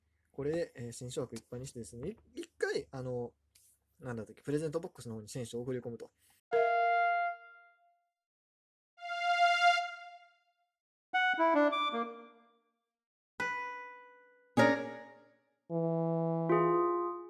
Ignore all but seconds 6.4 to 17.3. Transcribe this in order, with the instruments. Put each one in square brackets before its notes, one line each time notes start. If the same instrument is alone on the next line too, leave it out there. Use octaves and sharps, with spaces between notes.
[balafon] A#4 E5 [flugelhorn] F5
[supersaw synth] F5
[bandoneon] F#5
E4
D4
D6
A#3
[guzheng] B4
[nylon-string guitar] C#4 D4 C#5 [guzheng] G#4 A#4 D5
[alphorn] E3
[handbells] F4 G#4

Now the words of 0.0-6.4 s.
これで、えー選手枠いっぱいにしてですね、一回、あの、なんだったっけ、プレゼントボックスの方に選手を送り込むと